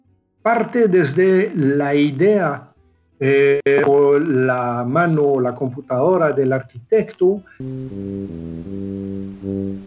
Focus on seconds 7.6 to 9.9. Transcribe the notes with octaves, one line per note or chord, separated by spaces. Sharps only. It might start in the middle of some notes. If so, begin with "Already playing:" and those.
Already playing: C3
G2
E2
G2
G2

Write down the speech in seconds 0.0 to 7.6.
parte desde la idea eh, o la mano o la computadora del arquitecto